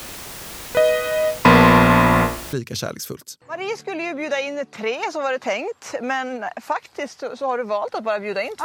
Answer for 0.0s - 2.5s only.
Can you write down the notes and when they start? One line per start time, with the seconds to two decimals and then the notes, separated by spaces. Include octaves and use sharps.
0.75 B4 D#5
1.45 A#1 B3 A#4 A5 B5 C6